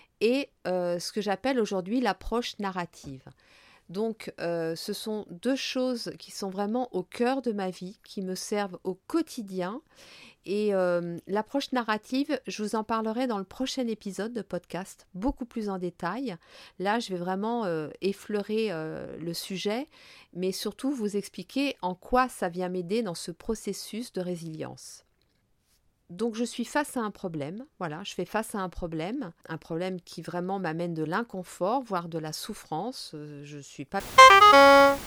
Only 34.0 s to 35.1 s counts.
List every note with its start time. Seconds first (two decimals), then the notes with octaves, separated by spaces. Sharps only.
34.18 C5
34.30 G4
34.41 G#4
34.52 C#4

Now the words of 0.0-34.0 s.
et euh, ce que j'appelle aujourd'hui l'approche narrative. Donc euh, ce sont deux choses qui sont vraiment au cœur de ma vie, qui me servent au quotidien. Et euh, l'approche narrative, je vous en parlerai dans le prochain épisode de podcast, beaucoup plus en détail. Là, je vais vraiment euh, effleurer le sujet, mais surtout vous expliquer en quoi ça vient m'aider dans ce processus de résilience. Donc je suis face à un problème, voilà, je fais face à un problème, un problème qui vraiment m'amène de l'inconfort, voire de la souffrance, euh, je ne suis pas